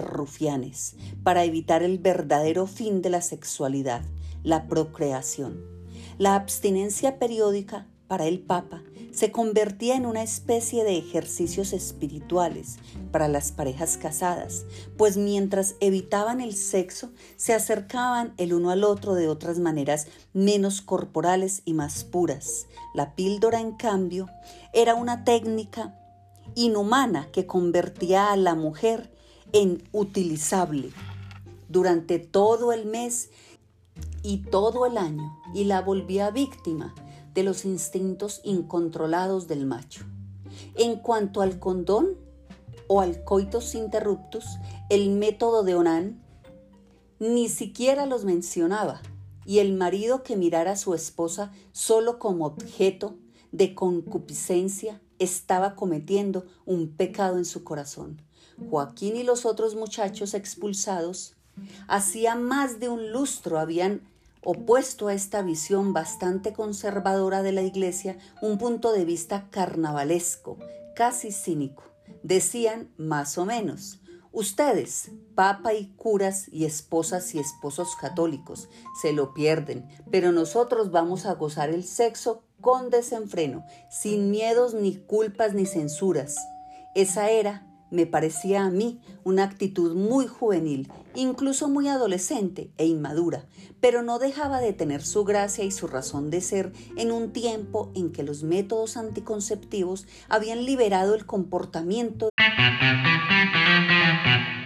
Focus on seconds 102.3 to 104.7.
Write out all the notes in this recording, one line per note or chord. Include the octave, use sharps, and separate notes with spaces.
A3
B2
C3
E3
G3
E3
F3
F3
E3
B2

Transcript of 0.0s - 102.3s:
rufianes para evitar el verdadero fin de la sexualidad, la procreación. La abstinencia periódica para el Papa se convertía en una especie de ejercicios espirituales para las parejas casadas, pues mientras evitaban el sexo, se acercaban el uno al otro de otras maneras menos corporales y más puras. La píldora, en cambio, era una técnica inhumana que convertía a la mujer en utilizable durante todo el mes y todo el año y la volvía víctima de los instintos incontrolados del macho. En cuanto al condón o al coitus interruptus, el método de Onan ni siquiera los mencionaba, y el marido que mirara a su esposa solo como objeto de concupiscencia estaba cometiendo un pecado en su corazón. Joaquín y los otros muchachos expulsados hacía más de un lustro habían opuesto a esta visión bastante conservadora de la Iglesia, un punto de vista carnavalesco, casi cínico. Decían más o menos, ustedes, papa y curas y esposas y esposos católicos, se lo pierden, pero nosotros vamos a gozar el sexo con desenfreno, sin miedos ni culpas ni censuras. Esa era me parecía a mí una actitud muy juvenil, incluso muy adolescente e inmadura, pero no dejaba de tener su gracia y su razón de ser en un tiempo en que los métodos anticonceptivos habían liberado el comportamiento